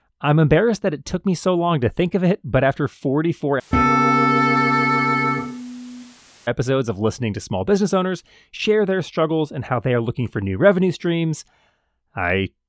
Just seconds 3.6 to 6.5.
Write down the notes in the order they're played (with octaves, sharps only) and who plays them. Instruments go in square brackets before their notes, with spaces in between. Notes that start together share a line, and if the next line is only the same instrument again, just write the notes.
[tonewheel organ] C#3 A#3 G4 [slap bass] B3 [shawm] A4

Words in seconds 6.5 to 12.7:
episodes of listening to small business owners share their struggles and how they are looking for new revenue streams, I